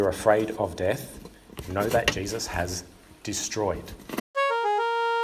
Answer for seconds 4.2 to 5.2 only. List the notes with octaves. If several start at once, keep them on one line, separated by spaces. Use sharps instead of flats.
C#5
A#4
G#4
A#4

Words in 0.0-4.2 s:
you're afraid of death, know that Jesus has destroyed,